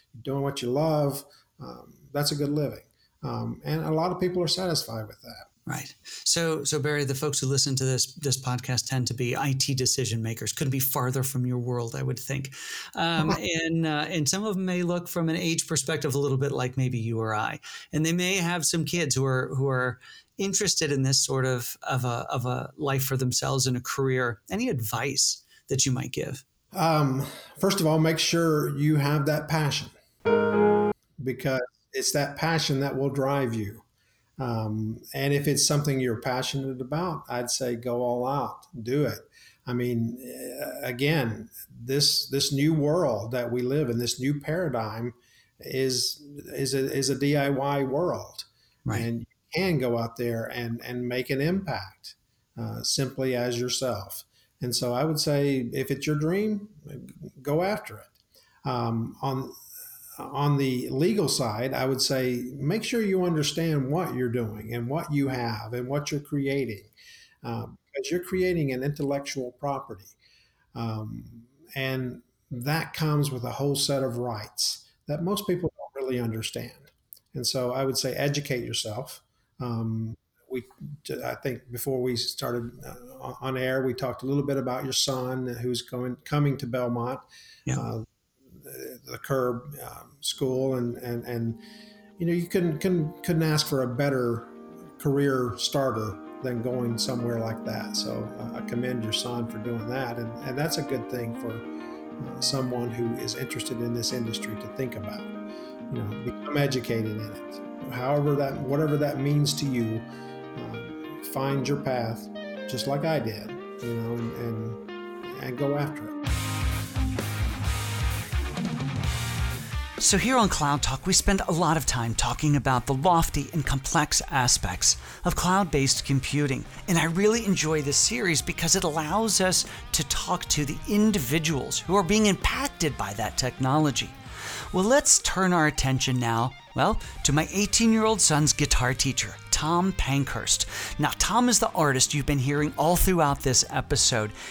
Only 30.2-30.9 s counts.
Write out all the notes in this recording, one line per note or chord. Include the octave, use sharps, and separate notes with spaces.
G#2 A#4
F3 G#3 G#4